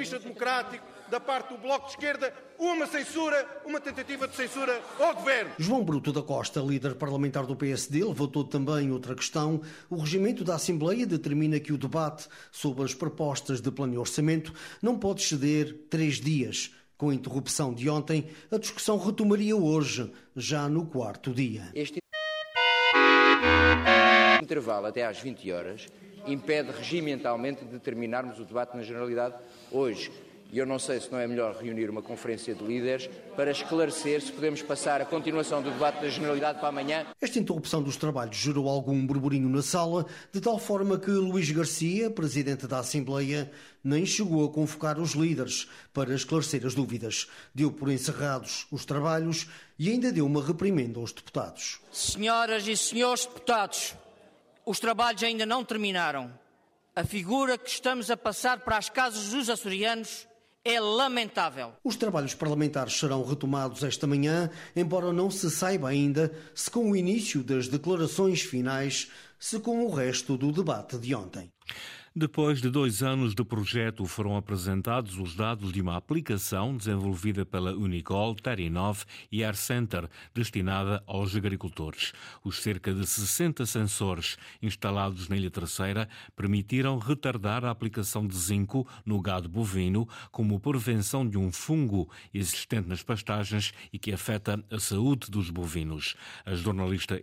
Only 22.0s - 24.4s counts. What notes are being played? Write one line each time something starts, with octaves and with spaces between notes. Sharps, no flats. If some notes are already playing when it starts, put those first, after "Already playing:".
D#5
B4 F5 A#5 B5
C#4 E4 F#4 G#4 B4
E2 D#4 B4
A3 A#3 F4 C#5 D#5 F#5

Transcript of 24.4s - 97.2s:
intervalo até às 20 horas impede regimentalmente de terminarmos o debate na generalidade hoje e eu não sei se não é melhor reunir uma conferência de líderes para esclarecer se podemos passar a continuação do debate da Generalidade para amanhã. Esta interrupção dos trabalhos gerou algum burburinho na sala, de tal forma que Luís Garcia, presidente da Assembleia, nem chegou a convocar os líderes para esclarecer as dúvidas. Deu por encerrados os trabalhos e ainda deu uma reprimenda aos deputados. Senhoras e senhores deputados, os trabalhos ainda não terminaram. A figura que estamos a passar para as casas dos açorianos é lamentável. Os trabalhos parlamentares serão retomados esta manhã, embora não se saiba ainda se com o início das declarações finais, se com o resto do debate de ontem. Depois de dois anos de projeto, foram apresentados os dados de uma aplicação desenvolvida pela Unicol, Terinov e Air Center, destinada aos agricultores. Os cerca de 60 sensores instalados na Ilha Terceira permitiram retardar a aplicação de zinco no gado bovino como prevenção de um fungo existente nas pastagens e que afeta a saúde dos bovinos. A jornalista